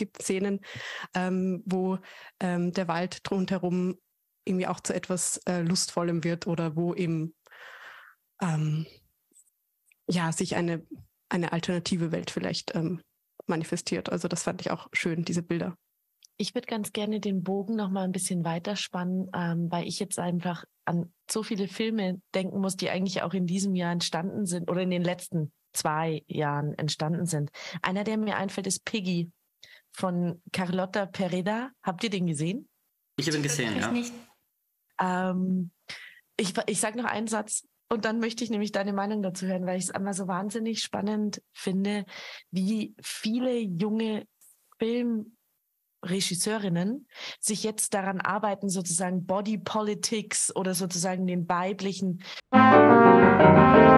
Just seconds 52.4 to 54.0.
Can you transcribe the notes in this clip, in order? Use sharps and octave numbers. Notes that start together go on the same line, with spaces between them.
A2 C4
A3 D4 F#4 A4
C3 A#3
F#3 C4
G1
F#2 D#3
D#2 C4
D#3 A3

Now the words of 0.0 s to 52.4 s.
gibt Szenen, ähm, wo ähm, der Wald rundherum irgendwie auch zu etwas äh, Lustvollem wird oder wo eben ähm, ja sich eine, eine alternative Welt vielleicht ähm, manifestiert. Also das fand ich auch schön, diese Bilder. Ich würde ganz gerne den Bogen noch mal ein bisschen weiterspannen, ähm, weil ich jetzt einfach an so viele Filme denken muss, die eigentlich auch in diesem Jahr entstanden sind oder in den letzten zwei Jahren entstanden sind. Einer, der mir einfällt, ist Piggy von Carlotta Pereda. Habt ihr den gesehen? Ich habe ihn gesehen, ja. Nicht. Ähm, ich ich sage noch einen Satz und dann möchte ich nämlich deine Meinung dazu hören, weil ich es einmal so wahnsinnig spannend finde, wie viele junge Film Regisseurinnen sich jetzt daran arbeiten, sozusagen Body Politics oder sozusagen den weiblichen